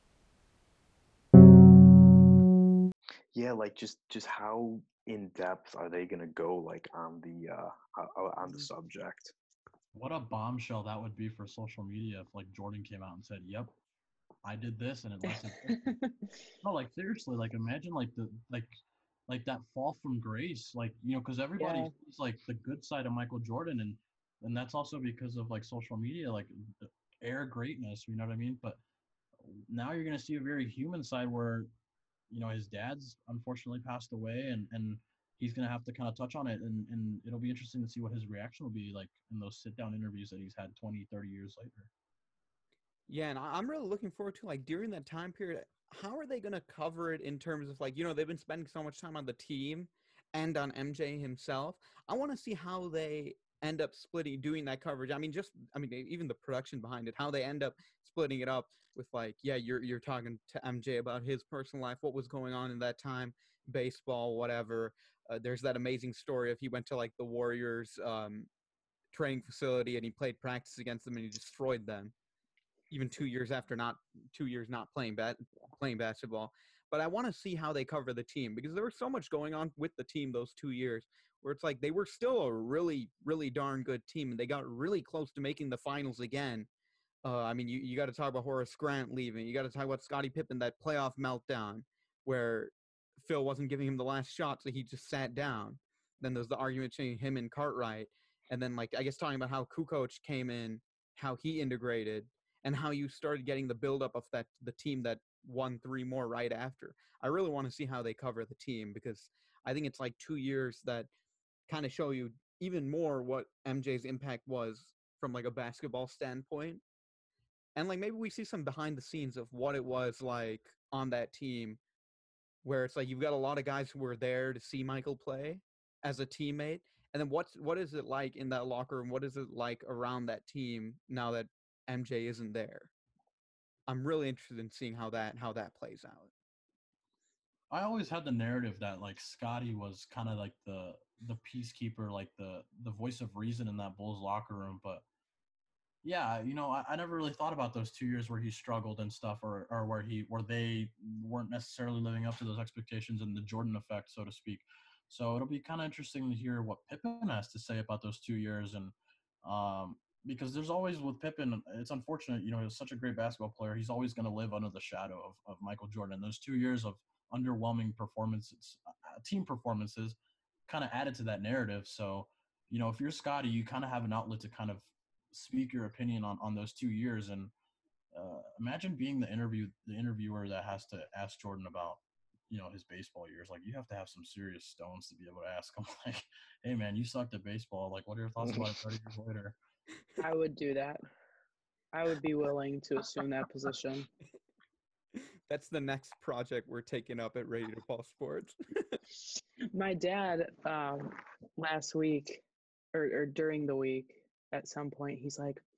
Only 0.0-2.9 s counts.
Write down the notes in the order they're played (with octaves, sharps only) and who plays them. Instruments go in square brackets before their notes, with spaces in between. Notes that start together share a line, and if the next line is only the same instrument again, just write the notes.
[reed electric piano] F#2 C3 [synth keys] F#3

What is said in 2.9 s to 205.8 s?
yeah, like just just how in depth are they going to go, like on the uh, uh on the Mhm. subject? What a bombshell that would be for social media if like Jordan came out and said, "Yep, I did this," and it left it. no, like seriously, like imagine like the like like that fall from grace, like you know, because everybody Yeah. sees like the good side of Michael Jordan, and and that's also because of like social media, like air greatness. You know what I mean? But now you're gonna see a very human side where, you know, his dad's unfortunately passed away, and and he's gonna have to kind of touch on it, and and it'll be interesting to see what his reaction will be like in those sit down interviews that he's had 20, 30 years later. Yeah, and I'm really looking forward to like during that time period. How are they going to cover it in terms of like you know they've been spending so much time on the team and on MJ himself. I want to see how they end up splitting doing that coverage. I mean, just I mean even the production behind it, how they end up splitting it up with like yeah you're you're talking to MJ about his personal life, what was going on in that time, baseball, whatever. Uh, there's that amazing story of he went to like the Warriors um, training facility and he played practice against them and he destroyed them even two years after not two years not playing bat playing basketball. But I want to see how they cover the team because there was so much going on with the team those two years where it's like they were still a really really darn good team and they got really close to making the finals again. Uh, I mean, you, you got to talk about Horace Grant leaving. You got to talk about Scottie Pippen that playoff meltdown where Phil wasn't giving him the last shot, so he just sat down. Then there's the argument between him and Cartwright, and then like I guess talking about how Kukoc came in, how he integrated, and how you started getting the buildup of that the team that won three more right after. I really want to see how they cover the team because I think it's like two years that kind of show you even more what MJ's impact was from like a basketball standpoint. And like maybe we see some behind the scenes of what it was like on that team where it's like you've got a lot of guys who were there to see Michael play as a teammate. And then what's what is it like in that locker room? What is it like around that team now that MJ isn't there? I'm really interested in seeing how that how that plays out. I always had the narrative that like Scottie was kind of like the the peacekeeper, like the the voice of reason in that Bulls locker room. But yeah, you know, I, I never really thought about those two years where he struggled and stuff, or or where he where they weren't necessarily living up to those expectations and the Jordan effect, so to speak. So it'll be kind of interesting to hear what Pippen has to say about those two years, and um, because there's always with Pippen, it's unfortunate, you know, he was such a great basketball player. He's always going to live under the shadow of, of Michael Jordan. And those two years of underwhelming performances, uh, team performances, kind of added to that narrative. So, you know, if you're Scottie, you kind of have an outlet to kind of speak your opinion on on those two years. And uh, imagine being the interview the interviewer that has to ask Jordan about you know his baseball years. Like you have to have some serious stones to be able to ask him. Like, hey man, you sucked at baseball. Like, what are your thoughts about it 30 years later? I would do that. I would be willing to assume that position. That's the next project we're taking up at Radio Ball Sports. My dad, um, last week or, or during the week, at some point, he's like,